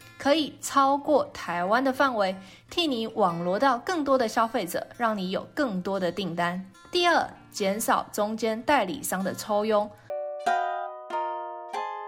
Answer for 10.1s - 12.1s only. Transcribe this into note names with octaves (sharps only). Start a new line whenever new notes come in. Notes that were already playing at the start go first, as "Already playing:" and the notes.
Already playing: F#4 D5
F#4 B4 D#5 F5 G5
F4 A#4 D#5
G#4 C5 D#5 G5 A5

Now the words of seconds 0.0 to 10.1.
可以超过台湾的范围，替你网罗到更多的消费者，让你有更多的订单。第二，减少中间代理商的抽佣。